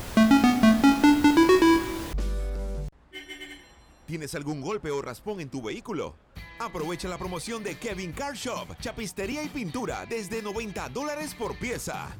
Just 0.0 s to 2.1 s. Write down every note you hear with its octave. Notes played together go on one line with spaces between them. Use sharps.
A3
C#4
B3
A3
C#4
D4
D4
E4
F#4
E4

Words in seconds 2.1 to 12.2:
¿Tienes algún golpe o raspón en tu vehículo? Aprovecha la promoción de Kevin Car Shop, chapistería y pintura desde 90 dólares por pieza.